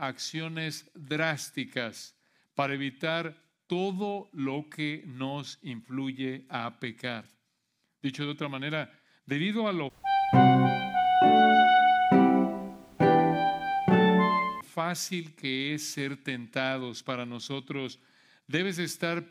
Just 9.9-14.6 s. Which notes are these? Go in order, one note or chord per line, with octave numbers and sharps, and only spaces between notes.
G5
C3 G3 C4 F#4 C5 F#5
G5
F#5
A3 D4 F#4
G3 C4 E4 G4
E3 B3 D4 G4 G5
G5
G5
F#3 A3 D4 A4 A5
C6